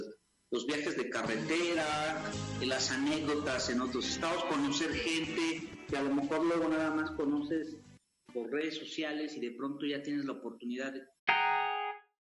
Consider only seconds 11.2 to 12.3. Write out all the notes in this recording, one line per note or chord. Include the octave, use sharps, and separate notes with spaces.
G#4 F#5 G5 A#5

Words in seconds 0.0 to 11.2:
los viajes de carretera, las anécdotas en otros estados, conocer gente que a lo mejor luego nada más conoces por redes sociales y de pronto ya tienes la oportunidad